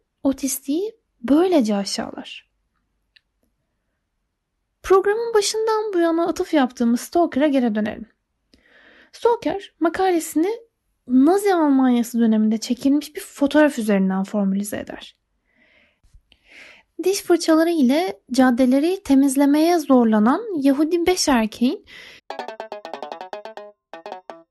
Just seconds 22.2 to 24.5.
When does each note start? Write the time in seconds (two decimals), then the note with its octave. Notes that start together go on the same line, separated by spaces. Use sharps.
22.30 C#4 E4
22.39 B3 D4
22.48 A3
22.60 A3
22.72 G#3
22.85 E3
22.93 C#3
23.02 D3
23.12 E3
23.21 F#3
23.33 G#3
23.45 A3
23.57 G#3
23.93 E3
24.06 G#3
24.12 F#3
24.30 E3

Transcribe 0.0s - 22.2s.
otistiği böylece aşağılar. Programın başından bu yana atıf yaptığımız Stoker'a geri dönelim. Stoker makalesini Nazi Almanyası döneminde çekilmiş bir fotoğraf üzerinden formülize eder. Diş fırçaları ile caddeleri temizlemeye zorlanan Yahudi beş erkeğin